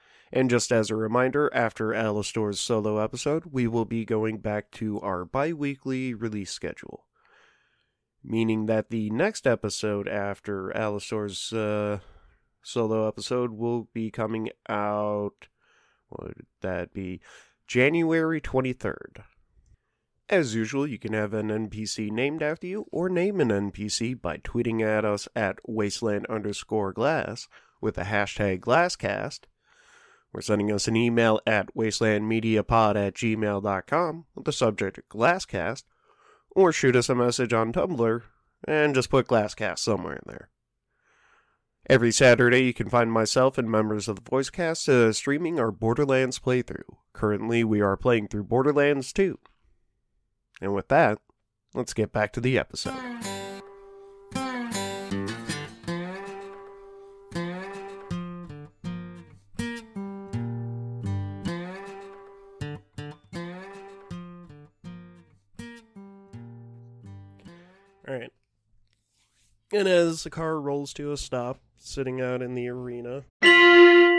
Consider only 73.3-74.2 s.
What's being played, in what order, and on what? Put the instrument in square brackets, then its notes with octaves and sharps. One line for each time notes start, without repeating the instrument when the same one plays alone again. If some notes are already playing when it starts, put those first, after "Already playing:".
[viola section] F4 [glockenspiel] B6 F7 F#7